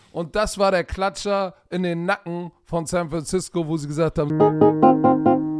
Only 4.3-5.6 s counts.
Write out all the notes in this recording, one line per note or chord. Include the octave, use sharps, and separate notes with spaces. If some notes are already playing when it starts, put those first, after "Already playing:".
Already playing: D#3
D#4 G#4
D#4 G#4
C4 F4
C4 F4
C4 F4